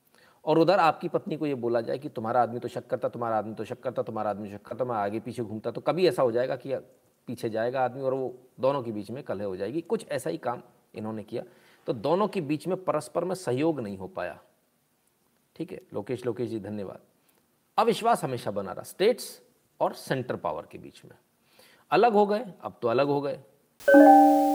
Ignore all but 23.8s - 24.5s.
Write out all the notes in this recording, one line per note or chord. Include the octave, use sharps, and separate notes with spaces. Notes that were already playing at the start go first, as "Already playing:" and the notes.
C#5
D4
D#5
G5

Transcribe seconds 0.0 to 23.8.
और उधर आपकी पत्नी को ये बोला जाए कि तुम्हारा आदमी तो शक करता, तुम्हारा आदमी तो शक करता, तुम्हारा आदमी शक करता, मैं आगे पीछे घूमता तो कभी ऐसा हो जाएगा कि पीछे जाएगा आदमी और वो दोनों के बीच में कलह हो जाएगी। कुछ ऐसा ही काम इन्होंने किया। तो दोनों के बीच में परस्पर में सहयोग नहीं हो पाया। ठीक है? लोकेश लोकेश जी, धन्यवाद। अविश्वास हमेशा बना रहा स्टेट्स और सेंटर पावर के बीच में। अलग हो गए, अब तो अलग हो गए।